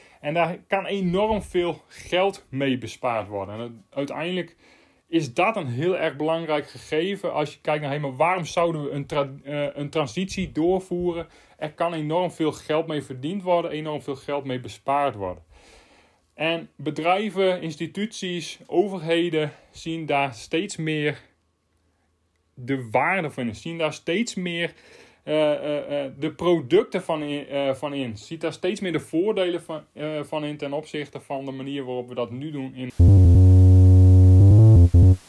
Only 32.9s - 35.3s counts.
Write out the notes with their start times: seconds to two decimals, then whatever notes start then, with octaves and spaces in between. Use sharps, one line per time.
32.99 F2
33.08 G2
33.17 F#2
33.25 F2
33.35 F#2
34.40 G2
34.51 G#2
34.58 A2
34.76 F2
34.94 F2
35.03 F#2